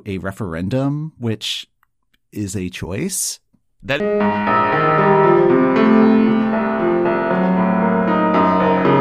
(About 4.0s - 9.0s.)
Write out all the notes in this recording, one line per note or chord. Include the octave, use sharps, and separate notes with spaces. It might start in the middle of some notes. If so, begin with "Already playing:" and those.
Already playing: G#3
G#2
A#1
D#3
G3
F3
C3
A3
C3
C3
C2
F3
C2
F#3
A2
A#3
D#4
F#2
F#1
C#3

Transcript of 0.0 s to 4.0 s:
a referendum, which is a choice. That